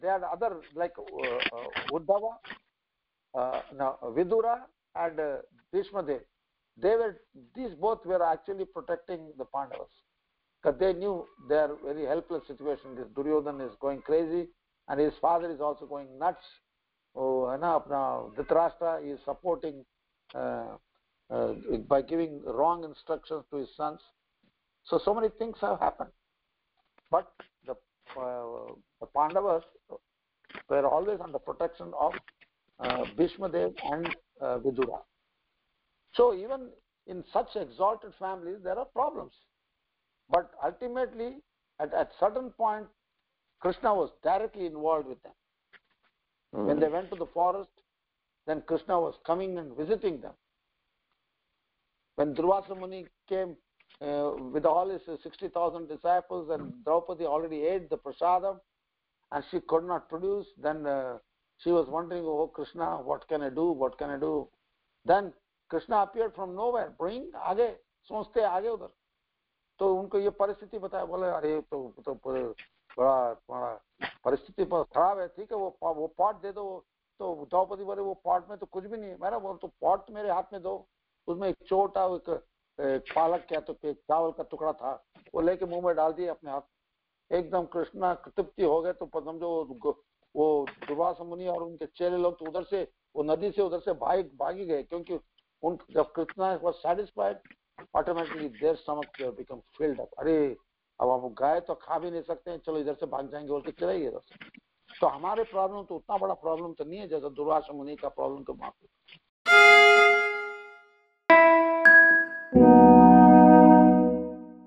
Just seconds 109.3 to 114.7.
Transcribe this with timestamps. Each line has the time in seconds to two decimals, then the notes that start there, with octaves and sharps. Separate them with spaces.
109.46 G#4 F5
111.30 E4
111.85 G#6
112.55 D2 F#3 A#3 B3 D#4